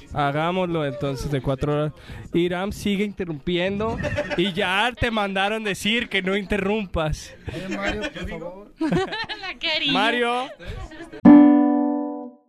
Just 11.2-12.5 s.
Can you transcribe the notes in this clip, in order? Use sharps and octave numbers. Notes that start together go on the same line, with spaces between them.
B3 D4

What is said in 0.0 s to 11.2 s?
Hagámoslo entonces de cuatro horas. Iram sigue interrumpiendo y ya te mandaron decir que no interrumpas. Oye, Mario, por favor. La cariño. Mario.